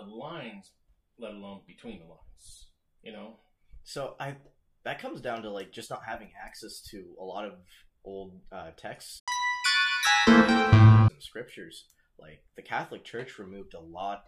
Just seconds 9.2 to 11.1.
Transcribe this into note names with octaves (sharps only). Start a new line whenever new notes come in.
B5 B6
C#6 F#6 A6 D7 D#7
G#5 A#5 E6 G#6 A#6 B6
E3 A3 A#3 A4 C5
G5
A2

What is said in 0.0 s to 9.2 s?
lines, let alone between the lines. You know. So I that comes down to like just not having access to a lot of old uh, texts